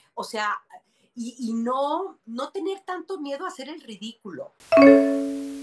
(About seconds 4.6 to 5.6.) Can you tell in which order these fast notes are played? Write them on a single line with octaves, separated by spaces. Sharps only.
E5 C#4 C#5 A4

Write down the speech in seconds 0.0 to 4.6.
o sea, y, no, no tener tanto miedo a hacer el ridículo.